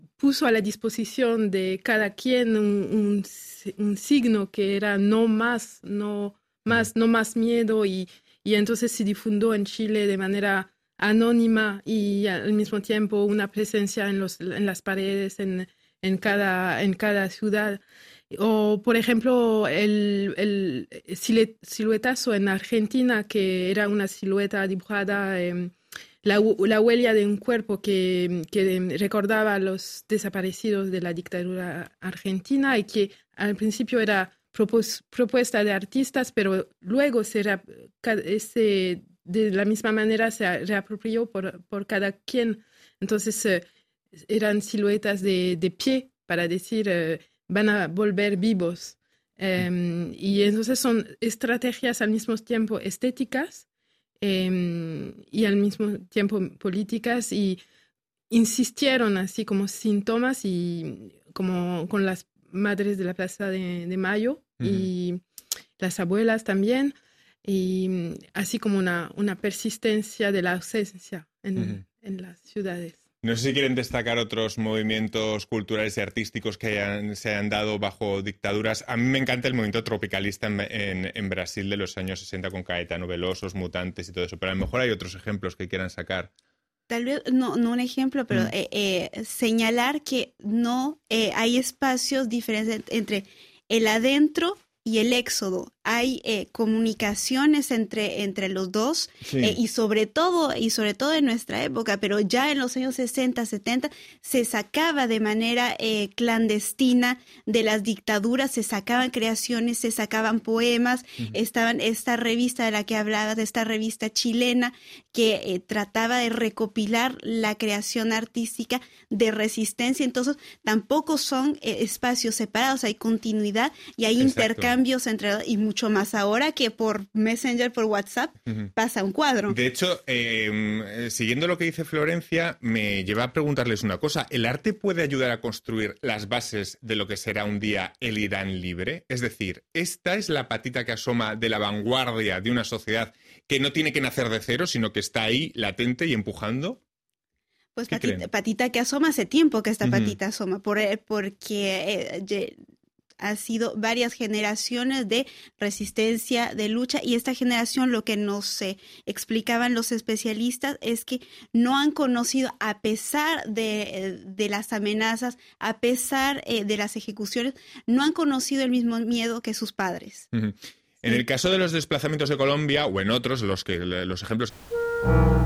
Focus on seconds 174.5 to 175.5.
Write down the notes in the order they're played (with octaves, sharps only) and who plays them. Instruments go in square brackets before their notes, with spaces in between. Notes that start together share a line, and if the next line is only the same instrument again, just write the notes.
[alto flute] A#4
[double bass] B1 E3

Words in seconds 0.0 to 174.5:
puso a la disposición de cada quien un, un un signo que era no más, no más, no más miedo, y, y entonces se difundió en Chile de manera anónima y al mismo tiempo una presencia en, los, en las paredes, en, en, cada, en cada ciudad. O, por ejemplo, el, el sile- siluetazo en Argentina, que era una silueta dibujada, eh, la, la huella de un cuerpo que, que recordaba a los desaparecidos de la dictadura argentina y que al principio era propos- propuesta de artistas, pero luego se de la misma manera se reapropió por, por cada quien. Entonces, eh, eran siluetas de, de pie para decir eh, van a volver vivos. Eh, y entonces son estrategias al mismo tiempo estéticas eh, y al mismo tiempo políticas y insistieron así como síntomas y como con las madres de la Plaza de, de Mayo y las abuelas también y así como una, una persistencia de la ausencia en, en las ciudades. No sé si quieren destacar otros movimientos culturales y artísticos que hayan- se hayan dado bajo dictaduras. A mí me encanta el movimiento tropicalista en, en- en Brasil de los años 60 con Caetano Velosos, Mutantes y todo eso, pero a lo mejor hay otros ejemplos que quieran sacar. Tal vez, no, no un ejemplo, pero Mm. eh, eh, señalar que no eh, hay espacios diferentes entre el adentro y el éxodo. Hay eh, comunicaciones entre, entre los dos Sí. eh, y sobre todo y sobre todo en nuestra época, pero ya en los años 60, 70 se sacaba de manera eh, clandestina de las dictaduras, se sacaban creaciones, se sacaban poemas, estaban esta revista de la que hablabas, esta revista chilena que eh, trataba de recopilar la creación artística de resistencia, entonces tampoco son eh, espacios separados, hay continuidad y hay Exacto. intercambios entre y mucho más ahora que por Messenger, por WhatsApp, pasa un cuadro. De hecho, eh, eh, siguiendo lo que dice Florencia, me lleva a preguntarles una cosa. ¿El arte puede ayudar a construir las bases de lo que será un día el Irán libre? Es decir, ¿esta es la patita que asoma de la vanguardia de una sociedad que no tiene que nacer de cero, sino que está ahí latente y empujando? Pues ¿Qué patita, patita que asoma hace tiempo que esta patita asoma, por, eh, porque eh, ha sido varias generaciones de resistencia, de lucha, y esta generación lo que nos eh, explicaban los especialistas es que no han conocido, a pesar de, eh, de las amenazas, a pesar eh, de las ejecuciones, no han conocido el mismo miedo que sus padres. En el caso de los desplazamientos de Colombia o en otros, los, que, los ejemplos